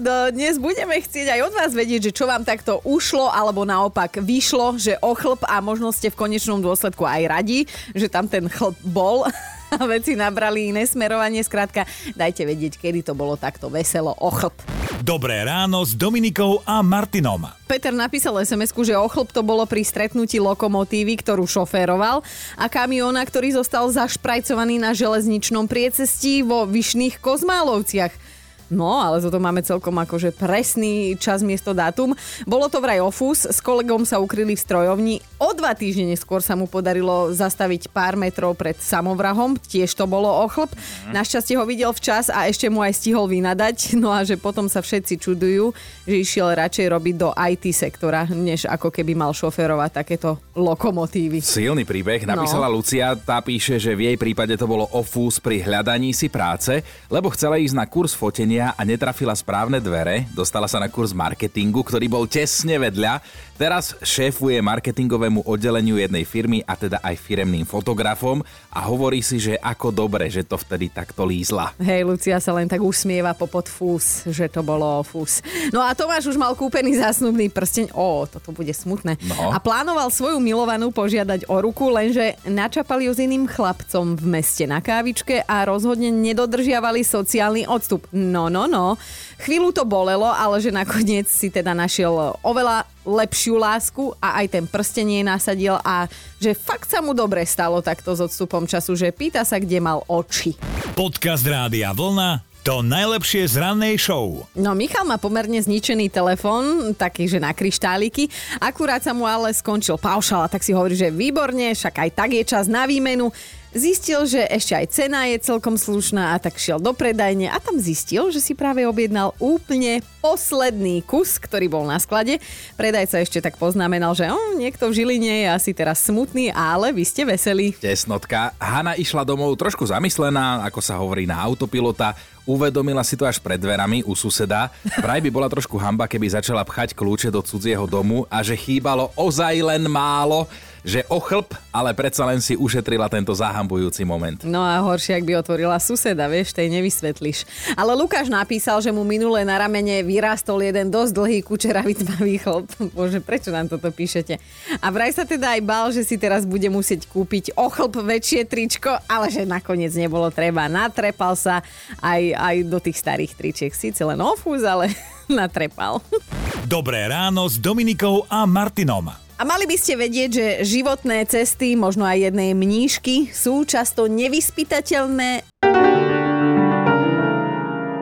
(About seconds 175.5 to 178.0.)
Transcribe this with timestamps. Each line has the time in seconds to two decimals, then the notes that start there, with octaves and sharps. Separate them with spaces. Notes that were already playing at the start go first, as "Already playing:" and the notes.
175.63 A#3 G4
175.74 D4 F#4
175.84 G4
175.94 D3
176.09 D4
176.26 D4
176.41 D3
176.57 G3
176.71 D4
176.86 C#3 A#4
177.02 E3
177.18 A3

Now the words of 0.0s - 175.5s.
No, Dnes budeme chcieť aj od vás vedieť, že čo vám takto ušlo, alebo naopak vyšlo, že ochlb a možno ste v konečnom dôsledku aj radi, že tam ten chlb bol a veci nabrali iné smerovanie. Skrátka, dajte vedieť, kedy to bolo takto veselo ochlb. Dobré ráno s Dominikou a Martinom. Peter napísal sms že ochlb to bolo pri stretnutí lokomotívy, ktorú šoféroval a kamiona, ktorý zostal zašprajcovaný na železničnom priecestí vo Vyšných Kozmálovciach. No, ale toto máme celkom akože presný čas miesto dátum. Bolo to vraj ofus, s kolegom sa ukryli v strojovni. O dva týždne neskôr sa mu podarilo zastaviť pár metrov pred samovrahom, tiež to bolo ochlp. Mhm. Našťastie ho videl včas a ešte mu aj stihol vynadať, no a že potom sa všetci čudujú, že išiel radšej robiť do IT sektora, než ako keby mal šoferovať takéto lokomotívy. Silný príbeh, napísala no. Lucia, tá píše, že v jej prípade to bolo ofús pri hľadaní si práce, lebo chcela ísť na kurz fotenia a netrafila správne dvere, dostala sa na kurz marketingu, ktorý bol tesne vedľa, teraz šéfuje marketingovému oddeleniu jednej firmy a teda aj firemným fotografom a hovorí si, že ako dobre, že to vtedy takto lízla. Hej, Lucia sa len tak usmieva popod fús, že to bolo fús. No a Tomáš už mal kúpený zásnubný prsteň. Ó, toto bude smutné. No. A plánoval svoju milovanú požiadať o ruku, lenže načapali ju s iným chlapcom v meste na kávičke a rozhodne nedodržiavali sociálny odstup. No, no, no. Chvíľu to bolelo, ale že nakoniec si teda našiel oveľa lepšiu lásku a aj ten prsten jej nasadil a že fakt sa mu dobre stalo takto s odstupom času, že pýta sa, kde mal oči. Podcast Rádia Vlna to najlepšie z rannej show. No Michal má pomerne zničený telefón, taký, že na kryštáliky. Akurát sa mu ale skončil paušal a tak si hovorí, že výborne, však aj tak je čas na výmenu. Zistil, že ešte aj cena je celkom slušná a tak šiel do predajne a tam zistil, že si práve objednal úplne posledný kus, ktorý bol na sklade. Predajca ešte tak poznamenal, že oh, niekto v Žiline je asi teraz smutný, ale vy ste veselí. Tesnotka. Hanna išla domov trošku zamyslená, ako sa hovorí na autopilota. Uvedomila si to až pred dverami u suseda. Vraj by bola trošku hamba, keby začala pchať kľúče do cudzieho domu a že chýbalo ozaj len málo, že ochlp, ale predsa len si ušetrila tento zahambujúci moment. No a horšie, ak by otvorila suseda, vieš, tej nevysvetlíš. Ale Lukáš napísal, že mu minule na ramene vyrástol jeden dosť dlhý kučeravý tmavý chlop. Bože, prečo nám toto píšete? A vraj sa teda aj bál, že si teraz bude musieť kúpiť ochlp väčšie tričko, ale že nakoniec nebolo treba. Natrepal sa aj, aj do tých starých tričiek. Síce len ofúz, ale natrepal. Dobré ráno s Dominikou a Martinom. A mali by ste vedieť, že životné cesty, možno aj jednej mníšky, sú často nevyspytateľné